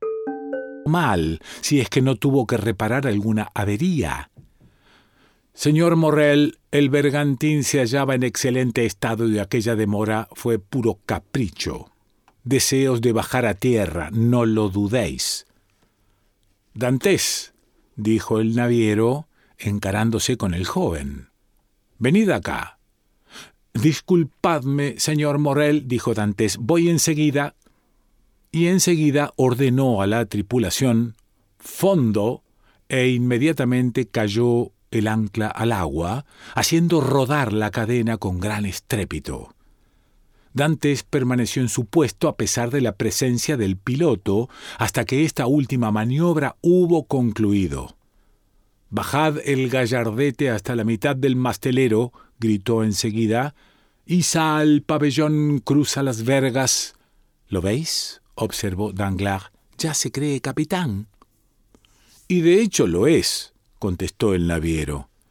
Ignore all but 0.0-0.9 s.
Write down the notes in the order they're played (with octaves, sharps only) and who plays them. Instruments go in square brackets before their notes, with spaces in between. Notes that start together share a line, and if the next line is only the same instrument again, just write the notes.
[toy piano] A4
C#4
C5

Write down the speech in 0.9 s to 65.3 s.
mal, si es que no tuvo que reparar alguna avería. Señor Morrel, el bergantín se hallaba en excelente estado y aquella demora fue puro capricho. Deseos de bajar a tierra, no lo dudéis. Dantes, dijo el naviero, encarándose con el joven. Venid acá. Disculpadme, señor Morel, dijo Dantes, voy enseguida. Y enseguida ordenó a la tripulación fondo e inmediatamente cayó el ancla al agua, haciendo rodar la cadena con gran estrépito. Dantes permaneció en su puesto a pesar de la presencia del piloto hasta que esta última maniobra hubo concluido. Bajad el gallardete hasta la mitad del mastelero, gritó enseguida, y sal, pabellón cruza las vergas. ¿Lo veis? observó Danglars. Ya se cree capitán. Y de hecho lo es, contestó el naviero.